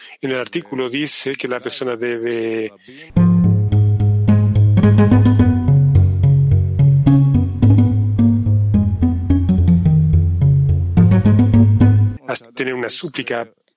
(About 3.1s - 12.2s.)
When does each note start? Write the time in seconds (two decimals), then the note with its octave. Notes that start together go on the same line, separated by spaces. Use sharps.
3.16 G#2 F3
3.44 G#2
3.72 G#2
4.00 G#2
4.28 G#2 G#3
4.55 G#2
4.77 F#3
4.83 G#2 G#3
4.98 G#3
5.11 G#2 B3
5.25 B3
5.39 F#2 B3
5.68 C#3
5.95 F#2
6.23 C#3
6.51 F#2
6.79 C#3
7.06 C#3 C#4
7.34 F#2 B3
7.62 G#2 B3
7.70 C#4
7.78 B3
7.91 G#2
8.18 G#2 A#3
8.46 G#2
8.74 F2 G#3
9.01 F2 B3
9.30 F2 C#4
9.49 F#3
9.58 F2
9.68 F3
9.85 F2 D#3
10.13 F2
10.41 C#3
10.69 F2
10.97 G#2 F3
11.11 F#3
11.25 G#2 G#3
11.39 B3
11.53 G#2 A#3
11.80 G#2 B3